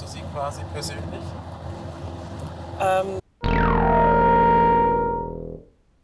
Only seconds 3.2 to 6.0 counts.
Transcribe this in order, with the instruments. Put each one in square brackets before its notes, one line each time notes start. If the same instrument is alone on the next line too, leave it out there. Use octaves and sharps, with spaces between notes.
[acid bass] E1 [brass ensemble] A1 A#4